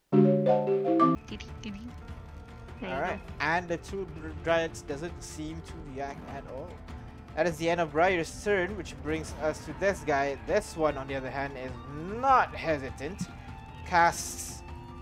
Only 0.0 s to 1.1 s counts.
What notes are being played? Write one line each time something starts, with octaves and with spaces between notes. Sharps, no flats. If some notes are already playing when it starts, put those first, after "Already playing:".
D3 G#3 D4 F#4 G4
C#5
C5 D#5 F#5 A5
G4
E4 C5 F5
E3 C4 E5 D6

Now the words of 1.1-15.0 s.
All right. There you All go. and the two dr- dryads doesn't seem to react at all. That is the end of Briar's turn, which brings us to this guy. This one, on the other hand, is not hesitant. Casts